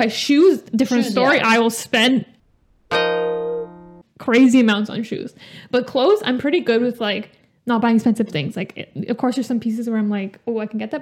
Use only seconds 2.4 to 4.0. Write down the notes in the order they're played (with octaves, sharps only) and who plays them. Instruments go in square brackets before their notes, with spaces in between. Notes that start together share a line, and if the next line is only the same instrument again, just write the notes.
[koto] F3 D#4 D#5 [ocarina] A#4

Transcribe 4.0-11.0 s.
crazy amounts on shoes, but clothes, I'm pretty good with like not buying expensive things. Like, it- of course, there's some pieces where I'm like, oh, I can get that,